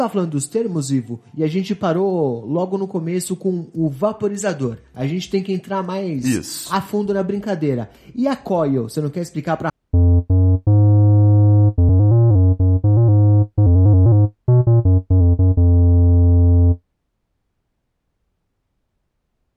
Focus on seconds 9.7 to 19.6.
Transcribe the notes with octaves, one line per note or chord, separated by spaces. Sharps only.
F2
F#2
G#2
F2
F#2
G#2
A#2
G#2
F#2
F#2
G#2
A#2
G#2
G#2
F2
F#2
G#2
F#2
A#2
G#2
B2
A#2
F#2
F#2
F2
F#2
F2